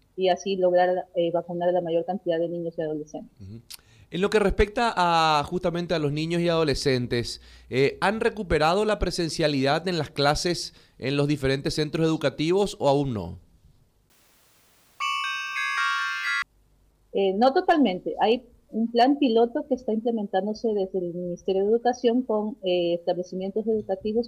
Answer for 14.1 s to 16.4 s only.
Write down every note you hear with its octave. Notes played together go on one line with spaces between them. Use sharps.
C#6 D6 C#7 D7 E7 F#7
G6 D#7
G6 G#6 C7 C#7 D#7
C#6 D6 F6 G6 A#6 D7
G6 A6
F6 G#6 A6 B6 C7